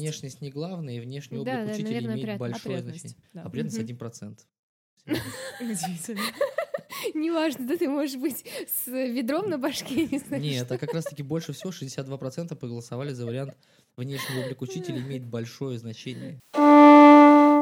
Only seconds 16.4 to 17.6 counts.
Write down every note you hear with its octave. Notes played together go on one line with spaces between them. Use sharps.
D4